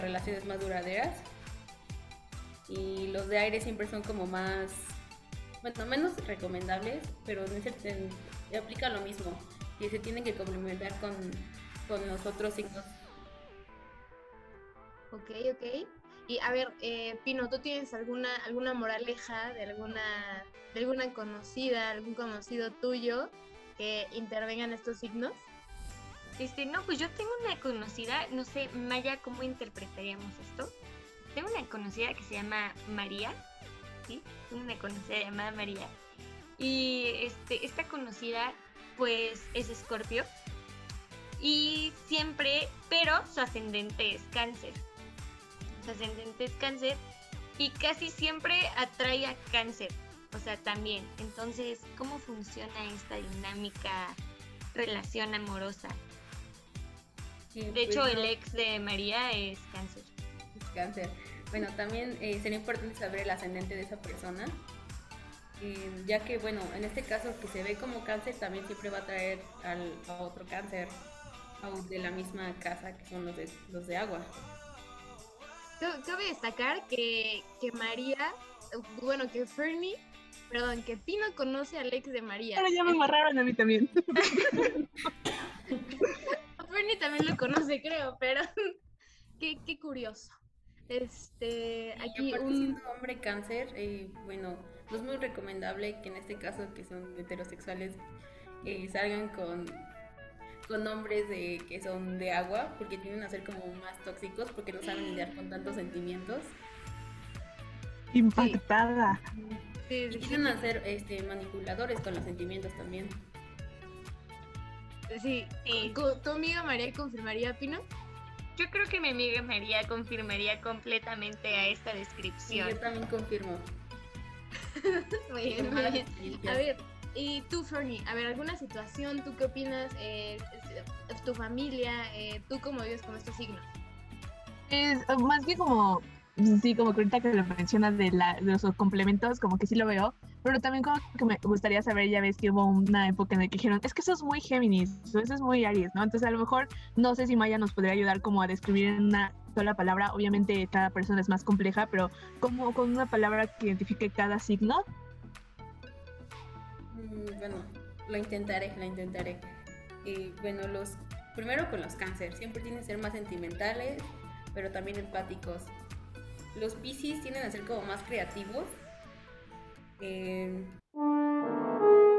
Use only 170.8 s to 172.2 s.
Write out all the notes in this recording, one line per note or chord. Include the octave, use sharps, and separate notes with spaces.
D4
B2 D#3 E3 A3 A#3
G#4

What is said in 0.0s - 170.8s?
relaciones más duraderas. Y los de aire siempre son como más bueno, menos recomendables, pero en ese- en- aplica lo mismo, que se tienen que complementar con, con los otros signos. Ok, ok. Y a ver, eh, Pino, ¿tú tienes alguna, alguna moraleja de alguna, de alguna conocida, algún conocido tuyo que intervenga en estos signos? Este, no, pues yo tengo una conocida, no sé, Maya, ¿cómo interpretaríamos esto? Tengo una conocida que se llama María, ¿sí? Tengo una conocida llamada María. Y este, esta conocida, pues, es Escorpio. Y siempre, pero su ascendente es cáncer. Su ascendente es cáncer. Y casi siempre atrae a cáncer. O sea, también. Entonces, ¿cómo funciona esta dinámica relación amorosa? Sí, De pues, hecho, no, el ex de María es cáncer. es cáncer. Bueno, también eh, sería importante saber el ascendente de esa persona, eh, ya que, bueno, en este caso que se ve como cáncer, también siempre va a traer al, a otro cáncer de la misma casa que son los de, los de agua. Ca- Cabe destacar que, que María, bueno, que Fernie, perdón, que Pino conoce al ex de María. Ahora ya me amarraron a mí también. Fernie también lo conoce, creo, pero qué, qué curioso. Este, Y aquí aparte, un... siendo hombre cáncer, eh, bueno, no es muy recomendable que en este caso que son heterosexuales eh, salgan con, con hombres de, que son de agua, porque tienden a ser como más tóxicos, porque no saben lidiar con tantos sentimientos. Impactada. sí, sí, tienden a ser este, manipuladores con los sentimientos también. sí. Sí. ¿Tu amiga María confirmaría, Pino? Yo creo que mi amiga María confirmaría completamente a esta descripción. yo también confirmo. Muy bien, muy bien. A ver, y tú, Fernie, a ver, ¿alguna situación? ¿Tú qué opinas? Eh, tu familia, eh, ¿tú cómo vives con estos signos? Es más que como, sí, como que ahorita que lo mencionas de, la, de los complementos, como que sí lo veo, pero también como que me gustaría saber, ya ves que hubo una época en la que dijeron, es que eso es muy Géminis, eso es muy Aries, ¿no? Entonces a lo mejor, no sé si Maya nos podría ayudar como a describir en una sola palabra, obviamente cada persona es más compleja, pero como con una palabra que identifique cada signo. Mm, Bueno, lo intentaré, lo intentaré. Y bueno, los primero con los cáncer, siempre tienen que ser más sentimentales, pero también empáticos. Los Piscis tienden a ser como más creativos. Eh,